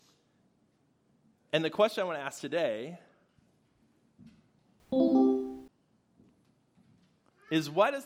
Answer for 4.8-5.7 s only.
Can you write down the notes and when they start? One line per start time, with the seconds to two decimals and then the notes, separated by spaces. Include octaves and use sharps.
4.92 C4
5.00 E4
5.07 C4
5.15 G4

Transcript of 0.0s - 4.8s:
And the question I want to ask today